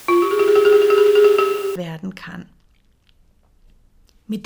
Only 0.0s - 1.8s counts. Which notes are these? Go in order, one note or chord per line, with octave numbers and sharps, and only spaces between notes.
F4
G4
G#4
G4
G#4
G4
G#4
G4
G#4
G4
G#4
G4
G#4
G4
G4